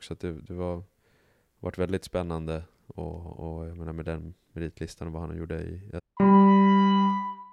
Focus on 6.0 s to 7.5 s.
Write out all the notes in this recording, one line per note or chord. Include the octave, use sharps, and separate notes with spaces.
G3 B5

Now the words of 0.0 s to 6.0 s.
Så det, det var varit väldigt spännande och, och jag menar med den meritlistan och vad han gjorde i